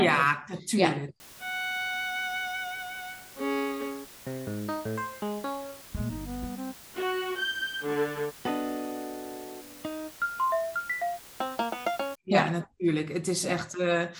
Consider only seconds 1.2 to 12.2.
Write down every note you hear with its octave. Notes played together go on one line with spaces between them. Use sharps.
F#5
C#4 G#4
C3
G#2
D#4
A2
C5
G#3
C#4
A#2 G#3 A3
G1 D#4
B3
G3
C4
F#4
G6
D3
B3 D4 F#4 A4 D#5
D#4
F6
C6
E5
F6
B6
F5
C4
A#3
B3
F5
C#4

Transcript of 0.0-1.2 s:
Ja, natuurlijk.